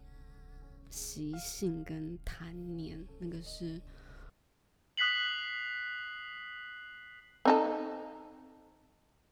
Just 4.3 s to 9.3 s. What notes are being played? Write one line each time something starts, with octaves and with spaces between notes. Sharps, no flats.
D#6 F#6 B6 C7 F#7
C4 D#4 A4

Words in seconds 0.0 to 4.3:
习性跟贪念，那个是